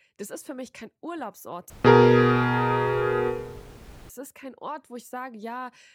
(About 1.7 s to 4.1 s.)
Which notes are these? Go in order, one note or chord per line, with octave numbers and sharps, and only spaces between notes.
B2 G#4 A#4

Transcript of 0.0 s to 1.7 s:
das ist für mich kein Urlaubsort.